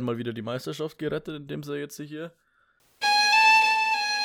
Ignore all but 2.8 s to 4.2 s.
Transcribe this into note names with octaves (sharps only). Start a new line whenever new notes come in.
G#5
A5
A5
G#5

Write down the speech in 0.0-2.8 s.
mal wieder die Meisterschaft gerettet, indem sie jetzt hier